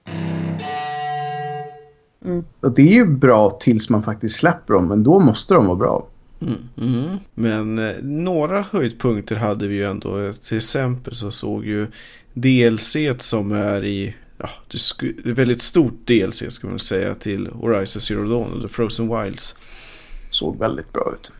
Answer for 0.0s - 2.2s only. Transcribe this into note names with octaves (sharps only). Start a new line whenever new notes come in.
G2 E3
A4 F#5